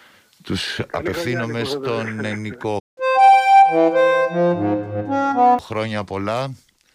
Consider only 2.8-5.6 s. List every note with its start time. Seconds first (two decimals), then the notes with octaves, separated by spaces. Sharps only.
3.00 C5
3.17 G5
3.68 E3
3.94 C5
4.30 F3
4.53 G#2
4.86 G#2
5.08 C#4
5.34 B3